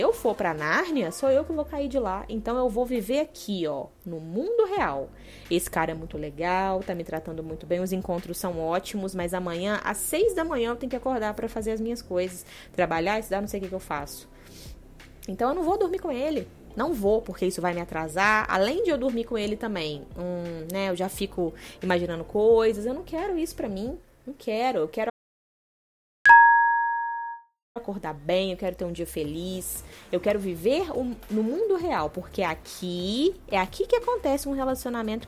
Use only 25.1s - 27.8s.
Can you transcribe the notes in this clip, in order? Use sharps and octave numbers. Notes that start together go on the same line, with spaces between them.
A#5 G#6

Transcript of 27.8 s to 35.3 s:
acordar bem, eu quero ter um dia feliz. Eu quero viver um, no mundo real, porque aqui é aqui que acontece um relacionamento